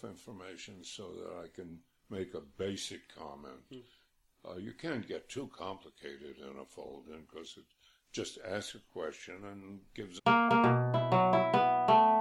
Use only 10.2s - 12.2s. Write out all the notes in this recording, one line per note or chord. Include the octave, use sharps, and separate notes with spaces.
A#3
A#3
B2
E4
F#3
E4
B3
A3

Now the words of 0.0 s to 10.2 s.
information so that I can make a basic comment. Uh, you can't get too complicated in a fold-in because it just asks a question and gives